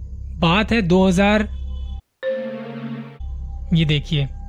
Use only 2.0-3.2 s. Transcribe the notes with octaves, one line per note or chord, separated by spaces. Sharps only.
C#3 A3 A#3 C5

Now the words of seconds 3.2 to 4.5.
ये देखिए,